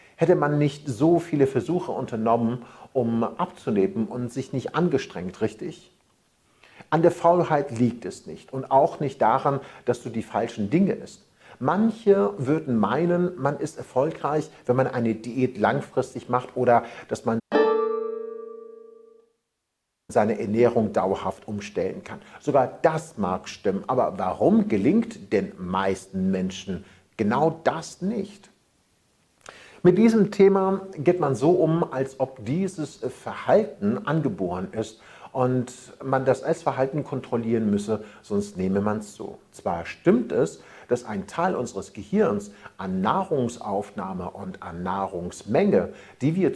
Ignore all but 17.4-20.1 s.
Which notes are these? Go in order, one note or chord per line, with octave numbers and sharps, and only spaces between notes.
A#3 D4 A4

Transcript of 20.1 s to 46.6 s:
seine Ernährung dauerhaft umstellen kann. Sogar das mag stimmen, aber warum gelingt den meisten Menschen genau das nicht? Mit diesem Thema geht man so um, als ob dieses Verhalten angeboren ist und man das Essverhalten kontrollieren müsse, sonst nehme man es so. Zwar stimmt es, dass ein Teil unseres Gehirns an Nahrungsaufnahme und an Nahrungsmenge, die wir